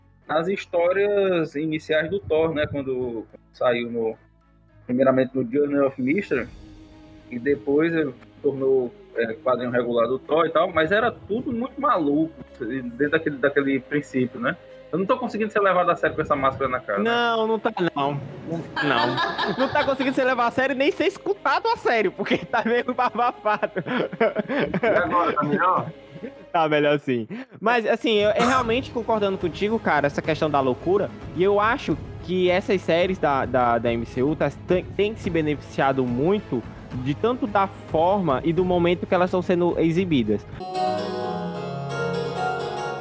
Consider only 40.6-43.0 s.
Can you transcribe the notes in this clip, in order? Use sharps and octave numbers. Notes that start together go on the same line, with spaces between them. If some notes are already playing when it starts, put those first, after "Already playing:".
Already playing: F#3
D#4 F#4
G#2
G#4 B4
F2
C#3
F2 A#4 C#5
G#4 B4
C#3
F#4 A#4
C#2 G#4 B4
A#4 C#5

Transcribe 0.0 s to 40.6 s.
nas histórias iniciais do Thor, né? Quando saiu no. Primeiramente no Journey of Mystery, e depois tornou é, quadrinho regular do Thor e tal, mas era tudo muito maluco dentro daquele, daquele princípio, né? Eu não tô conseguindo ser levado a sério com essa máscara na cara. Não, não tá não. Não. Não tá conseguindo ser levado a sério nem ser escutado a sério, porque tá meio babafado. E agora, tá melhor? Tá melhor sim. Mas, assim, eu, eu realmente concordando contigo, cara, essa questão da loucura. E eu acho que essas séries da, da, da MCU tá, tem, tem se beneficiado muito de tanto da forma e do momento que elas estão sendo exibidas.